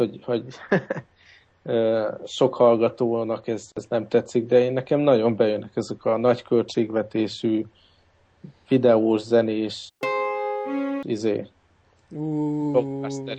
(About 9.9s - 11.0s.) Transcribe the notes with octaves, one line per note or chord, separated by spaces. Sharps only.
G#4 C5
C#4